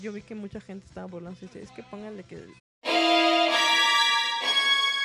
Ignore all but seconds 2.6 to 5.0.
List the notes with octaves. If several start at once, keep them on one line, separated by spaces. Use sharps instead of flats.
E4 D#5 F5
A#5 D6 G#6 B6
C#6 G#6